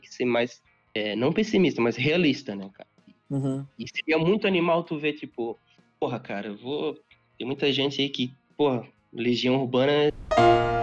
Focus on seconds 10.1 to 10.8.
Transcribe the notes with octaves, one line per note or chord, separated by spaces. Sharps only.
D#5
A#2 F5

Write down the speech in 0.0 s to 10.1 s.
que ser mais, é, não pessimista, mas realista, né, cara? Uhum. E seria muito animal tu ver, tipo, porra, cara, eu vou. Tem muita gente aí que, porra, Legião Urbana